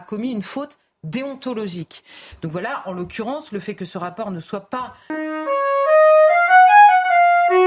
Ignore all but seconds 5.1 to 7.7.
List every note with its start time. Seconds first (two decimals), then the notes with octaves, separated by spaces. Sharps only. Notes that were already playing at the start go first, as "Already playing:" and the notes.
Already playing: D#4
5.46 C#5
5.86 D#5
6.28 F5
6.48 F#5
6.68 G#5
6.88 F#5
7.03 F#5
7.10 F5
7.50 F#4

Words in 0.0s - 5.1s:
commis une faute déontologique. Donc voilà, en l'occurrence, le fait que ce rapport ne soit pas